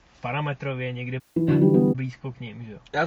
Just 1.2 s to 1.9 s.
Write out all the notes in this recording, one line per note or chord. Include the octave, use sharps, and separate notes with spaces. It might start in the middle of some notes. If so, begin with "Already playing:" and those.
E3
D3 F#3
E3 G3
G3 B3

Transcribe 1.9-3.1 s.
blízko k ním, že jo. Já